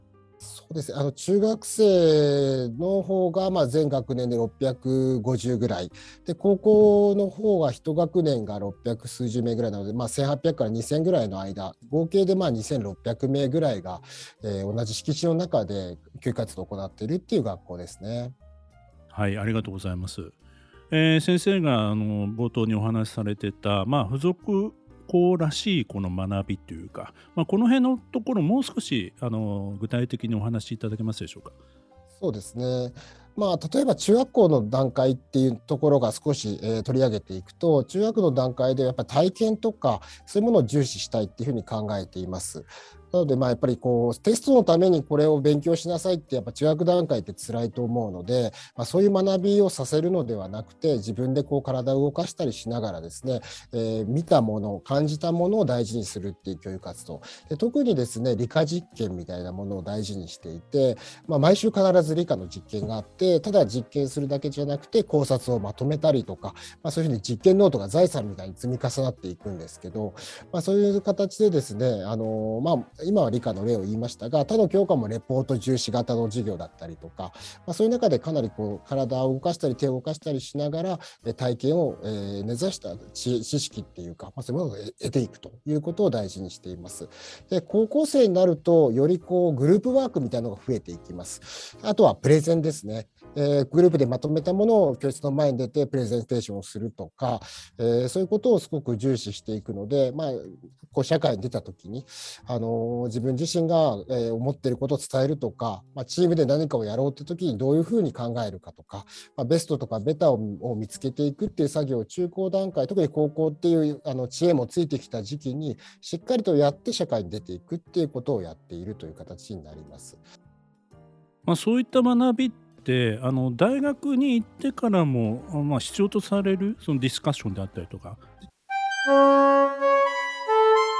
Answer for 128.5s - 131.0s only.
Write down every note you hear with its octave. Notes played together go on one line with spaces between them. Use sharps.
G5
G6
C#4
C#5
B5
A4
C6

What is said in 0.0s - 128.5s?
そうですあの中学生の方がまあ全学年で650ぐらい で高校の方が1学年が600数十名ぐらいなので、まあ、1800から2000ぐらいの間合計でまあ2600名ぐらいが、えー、同じ敷地の中で教育活動を行っているっていう学校ですね。はいありがとうございます。えー、先生があの冒頭にお話しされてた、まあ、付属校らしいこの学びというか、まあ、この辺のところもう少しあの具体的にお話しいただけますでしょうか？そうですね。まあ、例えば中学校の段階っていうところが少し、えー、取り上げていくと中学の段階でやっぱり体験とかそういうものを重視したいっていうふうに考えています。なので、まあ、やっぱりこう、テストのためにこれを勉強しなさいって、やっぱ中学段階って辛いと思うので、まあ、そういう学びをさせるのではなくて、自分でこう体を動かしたりしながらですね、えー、見たもの、感じたものを大事にするっていう教育活動。で特にですね、理科実験みたいなものを大事にしていて、まあ、毎週必ず理科の実験があって、ただ実験するだけじゃなくて、考察をまとめたりとか、まあ、そういうふうに実験ノートが財産みたいに積み重なっていくんですけど、まあ、そういう形でですね、あのまあ、今は理科の例を言いましたが他の教科もレポート重視型の授業だったりとか、まあ、そういう中でかなりこう体を動かしたり手を動かしたりしながら体験を、えー、根ざした知識っていうか、まあ、そういうものを得ていくということを大事にしています。で高校生になるとよりこうグループワークみたいなのが増えていきます。あとはプレゼンですね。えー、グループでまとめたものを教室の前に出てプレゼンテーションをするとか、えー、そういうことをすごく重視していくので、まあ、こう社会に出た時に、あの自分自身が、え、思ってることを伝えるとか、まあ、チームで何かをやろうって時にどういうふうに考えるかとか、まあ、ベストとかベタをを見つけていくっていう作業を中高段階特に高校っていうあの知恵もついてきた時期にしっかりとやって社会に出ていくっていうことをやっているという形になります。まあ、そういった学びってあの大学に行ってからも、まあ、必要とされるそのディスカッションであったりとか、